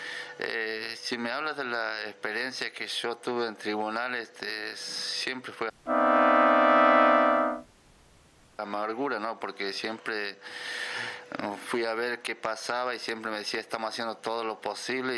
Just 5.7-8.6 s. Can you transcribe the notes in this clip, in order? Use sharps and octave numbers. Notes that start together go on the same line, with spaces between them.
B3 C4 D#4 D5 E5 F5